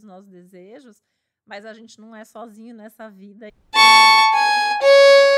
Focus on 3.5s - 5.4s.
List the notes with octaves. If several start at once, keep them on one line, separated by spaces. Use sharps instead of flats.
A5 C#6
G#5
C#5